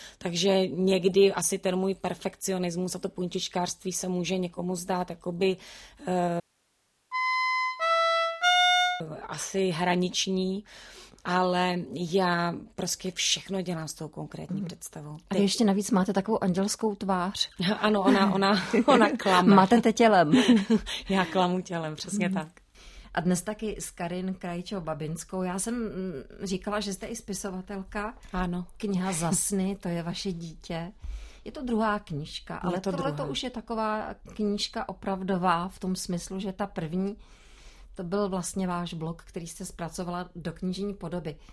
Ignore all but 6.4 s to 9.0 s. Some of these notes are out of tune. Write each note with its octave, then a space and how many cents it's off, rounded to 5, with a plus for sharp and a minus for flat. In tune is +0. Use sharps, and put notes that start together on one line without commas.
C6 -40
E5 +10
F#5 -45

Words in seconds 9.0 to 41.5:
asi hraniční, ale já prostě všechno dělám s tou konkrétní mm. představou. A ještě navíc máte takovou andělskou tvář. Ano, ona, ona, ona klame. máte te tělem. já klamu tělem, přesně mm. tak. A dnes taky s Karin Krajčou Babinskou. Já jsem mm, říkala, že jste i spisovatelka. Ano. Kniha Zasny, to je vaše dítě. Je to druhá knížka, ale to tohle to už je taková knížka opravdová v tom smyslu, že ta první to byl vlastně váš blog, který jste zpracovala do knižní podoby.